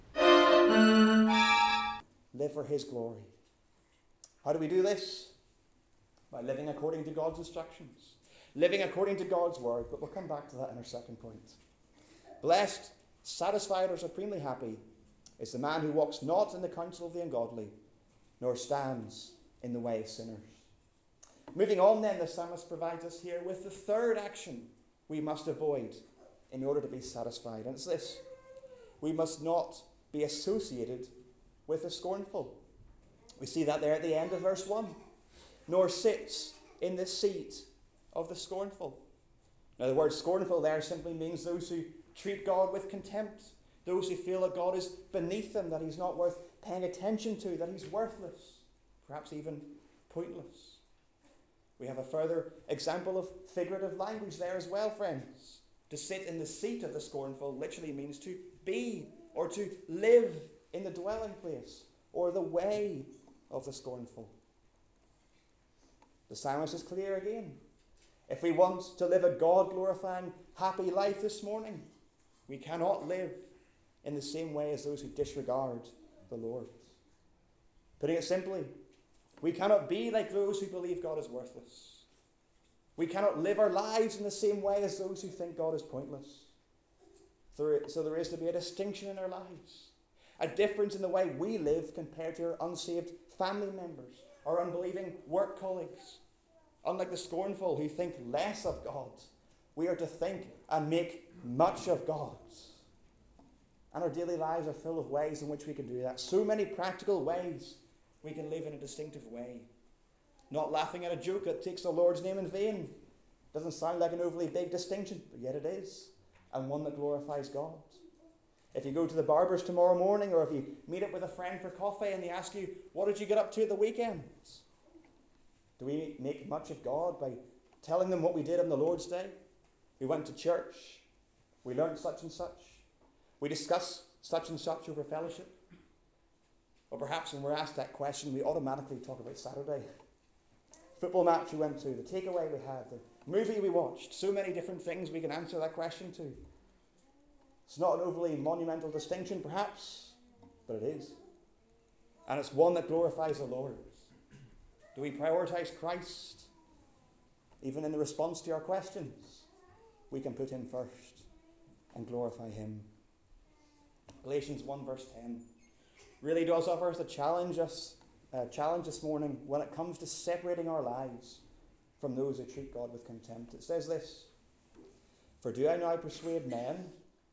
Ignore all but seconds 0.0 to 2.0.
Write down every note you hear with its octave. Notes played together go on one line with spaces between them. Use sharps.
D4 F4 C5 D#5 E5
A3 F#6
G#5 A#5 D6 E6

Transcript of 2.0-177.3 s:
live for His glory. How do we do this? By living according to God's instructions living according to God's word, but we'll come back to that in our second point. Blessed, satisfied, or supremely happy is the man who walks not in the counsel of the ungodly, nor stands in the way of sinners. Moving on, then, the psalmist provides us here with the third action we must avoid in order to be satisfied, and it's this we must not be associated with the scornful. We see that there at the end of verse 1. Nor sits in the seat of the scornful. Now, the word scornful there simply means those who treat God with contempt, those who feel that God is beneath them, that He's not worth paying attention to, that He's worthless, perhaps even pointless. We have a further example of figurative language there as well, friends. To sit in the seat of the scornful literally means to be or to live in the dwelling place or the way of the scornful. The silence is clear again. If we want to live a God glorifying, happy life this morning, we cannot live in the same way as those who disregard the Lord. Putting it simply, we cannot be like those who believe God is worthless. We cannot live our lives in the same way as those who think God is pointless. So there is to be a distinction in our lives, a difference in the way we live compared to our unsaved family members, our unbelieving work colleagues. Unlike the scornful who think less of God, we are to think and make much of God. And our daily lives are full of ways in which we can do that. So many practical ways we can live in a distinctive way. Not laughing at a joke that takes the Lord's name in vain. Doesn't sound like an overly big distinction, but yet it is and one that glorifies God. If you go to the barber's tomorrow morning, or if you meet up with a friend for coffee and they ask you, What did you get up to at the weekend? Do we make much of God by telling them what we did on the Lord's Day? We went to church. We learned such and such. We discussed such and such over fellowship. Or perhaps when we're asked that question, we automatically talk about Saturday. Football match we went to, the takeaway we had, the movie we watched, so many different things we can answer that question to. It's not an overly monumental distinction, perhaps, but it is. And it's one that glorifies the Lord. Do we prioritize Christ? Even in the response to our questions, we can put Him first and glorify Him. Galatians 1, verse 10 really does offer us a challenge, us, a challenge this morning when it comes to separating our lives from those who treat God with contempt. It says this For do I now persuade men